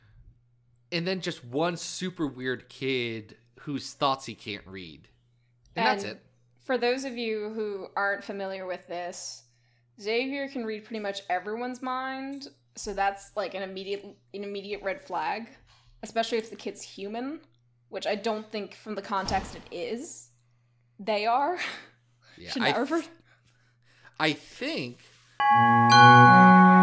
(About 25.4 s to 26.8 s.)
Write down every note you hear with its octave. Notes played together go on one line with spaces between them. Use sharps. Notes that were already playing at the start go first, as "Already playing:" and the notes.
Already playing: G#5 C#6 G#6 B6 F#7
A#2
B2 G#5 C#6 F#6
F#3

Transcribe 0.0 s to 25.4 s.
and then just one super weird kid whose thoughts he can't read and, and that's it. For those of you who aren't familiar with this, Xavier can read pretty much everyone's mind, so that's like an immediate an immediate red flag, especially if the kid's human, which I don't think from the context it is. They are. Yeah, I, th- I think